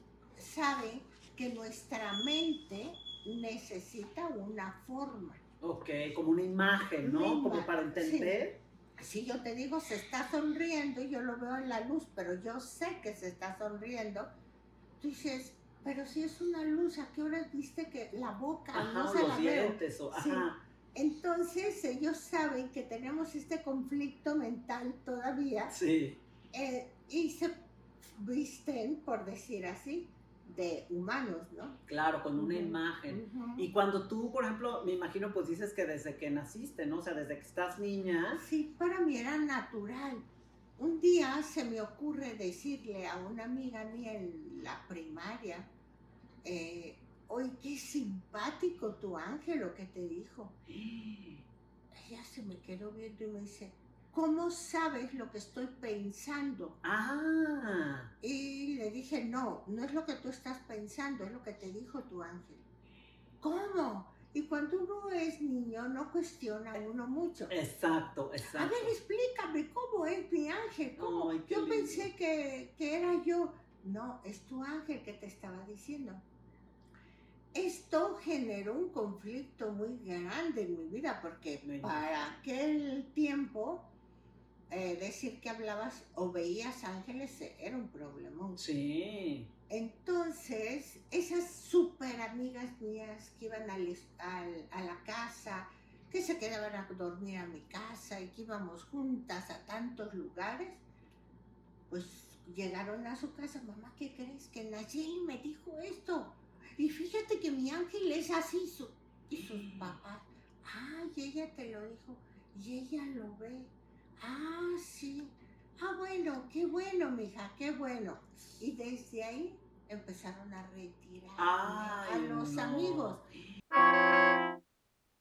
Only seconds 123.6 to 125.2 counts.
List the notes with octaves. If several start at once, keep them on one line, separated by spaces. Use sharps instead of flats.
F3 C4 E4 C#5
C#5
C#5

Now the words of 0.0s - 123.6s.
saben que nuestra mente necesita una forma. Ok, como una imagen, ¿no? Una como imagen, para entender. Si yo te digo se está sonriendo, yo lo veo en la luz, pero yo sé que se está sonriendo, tú dices, pero si es una luz, ¿a qué horas viste que la boca Ajá, no o se la los veo? dientes. O, Sí. ajá. Entonces ellos saben que tenemos este conflicto mental todavía Sí. eh, y se visten, por decir así, de humanos, ¿no? Claro, con una imagen. Y cuando tú, por ejemplo, me imagino, pues dices que desde que naciste, ¿no? O sea, desde que estás niña. Sí, para mí era natural. Un día se me ocurre decirle a una amiga mía en la primaria, eh, oye, qué simpático tu ángel, lo que te dijo. Ella se me quedó viendo y me dice, ¿cómo sabes lo que estoy pensando? Ah, Y le dije, no, no es lo que tú estás pensando, es lo que te dijo tu ángel. ¿Cómo? Y cuando uno es niño no cuestiona uno mucho. exacto, A exacto. ver, explícame, ¿cómo es mi ángel? ¿Cómo? Ay, yo pensé que, que era yo. No, es tu ángel que te estaba diciendo. Esto generó un conflicto muy grande en mi vida porque para aquel tiempo eh, decir que hablabas o veías ángeles era un problema. Sí. Entonces, esas súper amigas mías que iban al es- al- a la casa, que se quedaban a dormir a mi casa y que íbamos juntas a tantos lugares, pues llegaron a su casa, mamá, ¿qué crees? Que Nayeli me dijo esto. Y fíjate que mi ángel es así, su- y sus papás, ay, ella te lo dijo, y ella lo ve. Ah, sí. Ah, bueno, qué bueno, mija, qué bueno. Y desde ahí empezaron a retirar a los no. amigos,